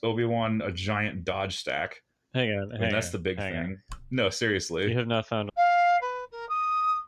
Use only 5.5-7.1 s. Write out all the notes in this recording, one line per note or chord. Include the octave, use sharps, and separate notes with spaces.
F5
B4
A#4
D#6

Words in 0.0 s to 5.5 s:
Obi Wan a giant dodge stack. Hang on, hang and that's the big thing. on. No, seriously. You have not found